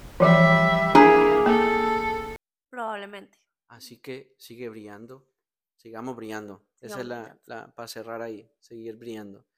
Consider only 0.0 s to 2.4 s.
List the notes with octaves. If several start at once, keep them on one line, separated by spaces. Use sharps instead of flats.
E3 F3 G3 E5
A#3 D4 E4 G#4 A#5
A#3 A4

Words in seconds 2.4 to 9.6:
Probablemente. Así que sigue brillando, sigamos brillando. Esa es la, para cerrar ahí, seguir brillando.